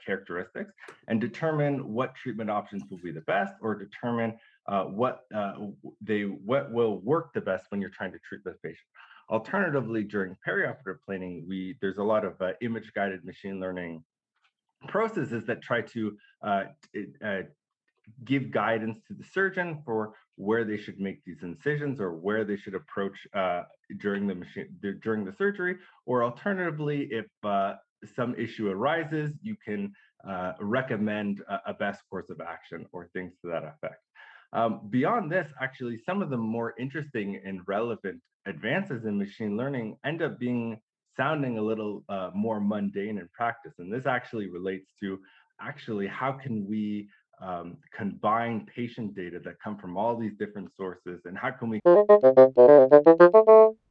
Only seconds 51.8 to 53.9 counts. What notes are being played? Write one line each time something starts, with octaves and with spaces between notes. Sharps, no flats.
F3
G#3
G#3
C3
C3
B2
D3
C3
D3
E3
F3
A3
A3